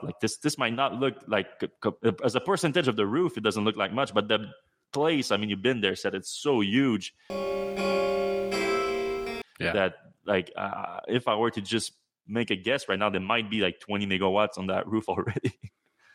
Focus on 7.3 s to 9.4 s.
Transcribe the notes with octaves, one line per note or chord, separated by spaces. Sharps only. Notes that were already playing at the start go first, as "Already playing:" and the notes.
Already playing: G3 C#4 F4
G3 C#4 F4
A#3 E4 G4 C5 E5
A#3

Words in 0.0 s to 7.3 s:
Like this this might not look like as a percentage of the roof, it doesn't look like much, but the place, I mean, you've been there, said it's so huge